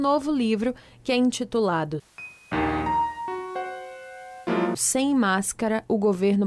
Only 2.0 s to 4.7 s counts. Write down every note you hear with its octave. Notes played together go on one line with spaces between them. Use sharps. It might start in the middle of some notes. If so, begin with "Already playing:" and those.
D#7
A#1 D#2 D#3
A#5
F#4
C5 F#5
F3 F#3 G#3 A#3 E4 F4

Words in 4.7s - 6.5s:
Sem Máscara: O Governo